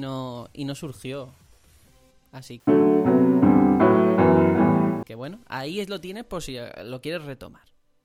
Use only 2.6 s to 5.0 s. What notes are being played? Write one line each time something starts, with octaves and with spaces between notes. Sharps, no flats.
D3 F#3 A3
C3 F#3 B3
E2 D3 G3 C4
A2 F#3 A3 E4 B4
F#2 E3 B3
A2 E3 G3 B3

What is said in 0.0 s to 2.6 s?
no, y no surgió. Así